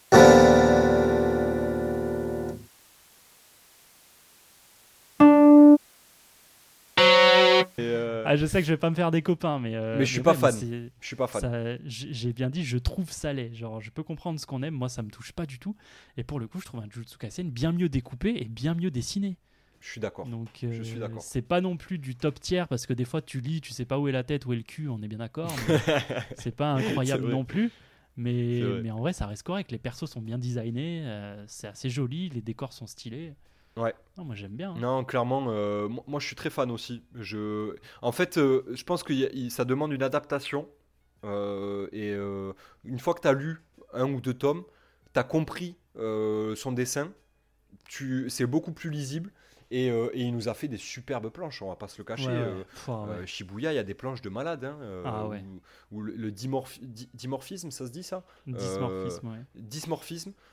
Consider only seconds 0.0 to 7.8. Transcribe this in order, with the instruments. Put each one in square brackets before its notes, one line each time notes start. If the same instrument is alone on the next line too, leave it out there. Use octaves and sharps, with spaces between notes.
[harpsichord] D#2 A#2 D3 F3 B3
[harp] D4
[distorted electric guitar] F#3 [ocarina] C5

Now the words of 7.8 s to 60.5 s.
Euh, ah, je sais que je vais pas me faire des copains, mais. Mais je suis pas fan. Je suis pas fan. J'ai bien dit, je trouve ça laid. Genre, je peux comprendre ce qu'on aime. Moi, ça me touche pas du tout. Et pour le coup, je trouve un Jujutsu Kaisen bien mieux découpé et bien mieux dessiné. Je suis d'accord. Donc, d'accord. C'est pas non plus du top tiers parce que des fois tu lis, tu sais pas où est la tête, où est le cul, on est bien d'accord. c'est pas incroyable non plus. Mais, mais en vrai, ça reste correct. Les persos sont bien designés, euh, c'est assez joli, les décors sont stylés. Ouais. Non, moi j'aime bien. Hein. Non, clairement, euh, moi je suis très fan aussi. Je... En fait, euh, je pense que ça demande une adaptation. et une fois que tu as lu un ou deux tomes, tu as compris son dessin, tu... c'est beaucoup plus lisible. Euh, et, il nous a fait des superbes planches, on va pas se le cacher. Euh, euh, Shibuya, il y a des planches de malade. Hein, ah, où, le dimorphisme, ça se dit ça? Dysmorphisme, Dysmorphisme.